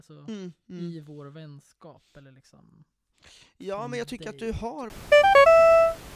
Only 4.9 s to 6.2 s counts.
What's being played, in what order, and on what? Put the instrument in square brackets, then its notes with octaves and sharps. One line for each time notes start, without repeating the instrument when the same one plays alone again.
[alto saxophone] D5
G5
C#5
E5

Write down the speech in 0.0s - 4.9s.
alltså Mm, mm. i vår vänskap eller liksom. Ja, men jag tycker att du har